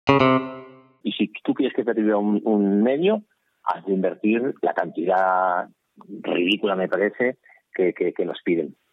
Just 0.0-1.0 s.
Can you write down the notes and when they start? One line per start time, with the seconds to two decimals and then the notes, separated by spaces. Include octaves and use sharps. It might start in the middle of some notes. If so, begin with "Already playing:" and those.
0.09 C#3
0.20 C3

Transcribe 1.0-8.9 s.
Y si tú quieres que perviva un, medio, has de invertir la cantidad ridícula, me parece, que, que, nos piden.